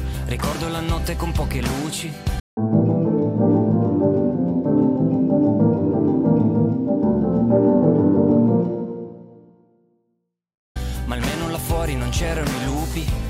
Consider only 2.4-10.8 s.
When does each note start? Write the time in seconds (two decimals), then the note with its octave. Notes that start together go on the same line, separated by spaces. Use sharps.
2.57 A2
2.73 E3 G3 A#3 E4
2.89 E3
3.05 A3 D4 A4
3.20 A2
3.36 F3 A#3 D4 G4
3.53 A2
3.68 E3 G3 A#3 F4
3.85 G2
4.00 D3 G3 D4 G4
4.16 E2
4.32 C3 F3
4.48 F2
4.64 D3 A3 C4 G4
4.80 C3
4.95 E3 G3 C4
5.12 F2
5.27 D3 G3 D4
5.43 A2
5.59 E3 A#3
5.75 G2
5.91 D3 A3 E4 G4
6.07 F2
6.23 E3 A#3 D4
6.39 A2
6.55 E3 A#3
6.71 C3
6.86 G3 D4
7.02 D2
7.19 C3 F3 A3 C4
7.34 A#2
7.50 G3 D4 G4 A#4
7.67 E2
7.82 E3 G3 D4 A4
7.98 G2
8.14 D3 G3 A#3
8.30 A#2
8.46 F3 A#3 F4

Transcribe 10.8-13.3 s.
ma almeno là fuori non c'erano i lupi.